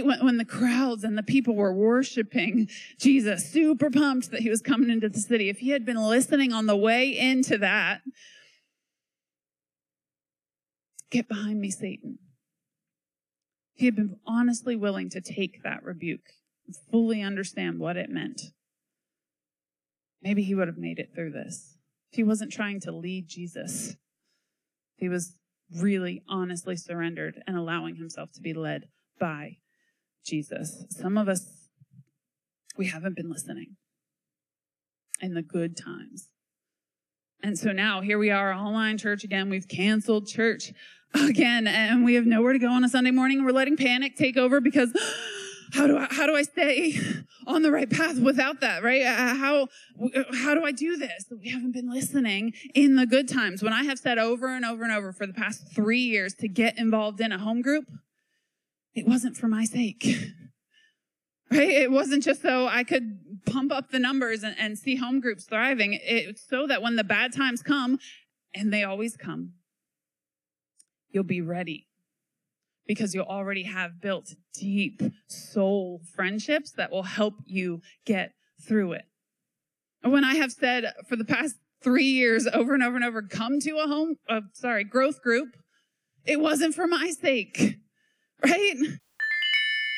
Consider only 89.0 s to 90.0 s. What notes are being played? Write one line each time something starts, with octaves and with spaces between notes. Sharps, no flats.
A6
C7
F#7
C#7